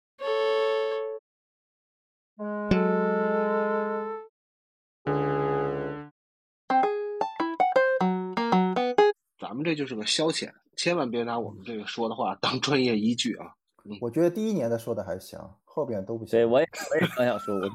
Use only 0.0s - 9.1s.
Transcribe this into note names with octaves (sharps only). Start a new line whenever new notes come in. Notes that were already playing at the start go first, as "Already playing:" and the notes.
A4 C#5
G#3
F#3 A4
C#2 D3 G#4
C4
G#4
A5
E4
F#5
C5
F#3
A#3
F#3
B3
G#4